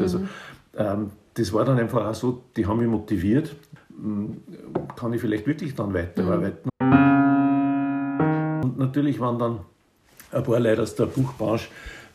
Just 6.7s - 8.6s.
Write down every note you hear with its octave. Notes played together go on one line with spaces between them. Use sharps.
C3
C#3
D#3